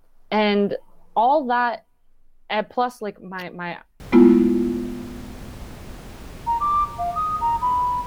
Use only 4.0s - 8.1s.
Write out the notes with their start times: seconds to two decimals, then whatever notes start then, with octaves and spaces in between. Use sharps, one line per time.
4.12 G#3 A3 B3 E4 F4
6.47 A#5
6.60 D6
6.99 F5
7.16 D#6
7.41 A#5
7.61 B5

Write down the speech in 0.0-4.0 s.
and all that and plus like my my